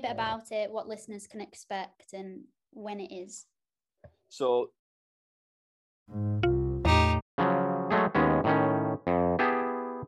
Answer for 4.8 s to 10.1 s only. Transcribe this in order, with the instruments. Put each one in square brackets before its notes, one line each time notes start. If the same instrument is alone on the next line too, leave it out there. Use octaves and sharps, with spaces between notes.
[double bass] G#2
[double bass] C2 [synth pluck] F4
[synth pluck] E2 [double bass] A2 [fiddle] D#4 G4
[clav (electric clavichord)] C#3 F3 F#3
F#3 G#3 A3 G#4
D#2 G#3 B3 C#4
A2 D#3 C#4
F2
B3 E4 G4 G#4 G5 A5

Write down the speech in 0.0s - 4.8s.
a bit about it, what listeners can expect, and when it is. So